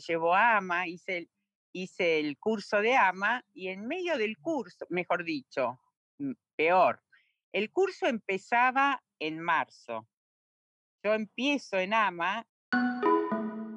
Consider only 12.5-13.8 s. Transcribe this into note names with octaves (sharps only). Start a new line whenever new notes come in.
B3 F#6
E4 G#4
A3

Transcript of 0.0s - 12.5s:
llevó a AMA, hice el, hice el curso de AMA y en medio del curso, mejor dicho, mm, peor, el curso empezaba en marzo. Yo empiezo en AMA